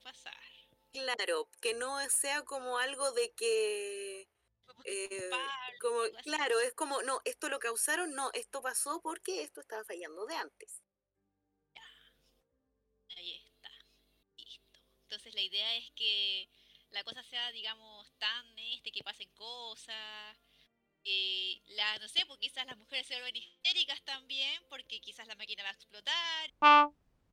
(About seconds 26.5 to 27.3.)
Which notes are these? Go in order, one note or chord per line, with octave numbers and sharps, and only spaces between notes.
D4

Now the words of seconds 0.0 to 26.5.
a pasar. Claro, que no sea como algo de que, eh, como, claro, es como, no, esto lo causaron, no, esto pasó porque esto estaba fallando de antes. Ahí está. Listo. Entonces la idea es que la cosa sea, digamos, tan este, que pasen cosas, eh, la, no sé, pues quizás las mujeres se vuelven histéricas también, porque quizás la máquina va a explotar